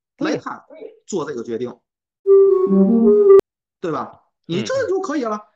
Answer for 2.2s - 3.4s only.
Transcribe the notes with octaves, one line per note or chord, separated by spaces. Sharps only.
G4
F#4
G3
A#3
G#4
G4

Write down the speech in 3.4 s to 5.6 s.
对吧？你这就可以了。